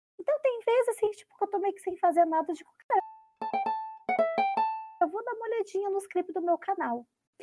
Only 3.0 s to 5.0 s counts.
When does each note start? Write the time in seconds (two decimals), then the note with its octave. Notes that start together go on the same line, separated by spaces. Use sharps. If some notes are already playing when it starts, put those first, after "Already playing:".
Already playing: A5
3.41 A5
3.53 G5
3.66 A5
4.09 F#5
4.19 E5
4.38 G5
4.57 A5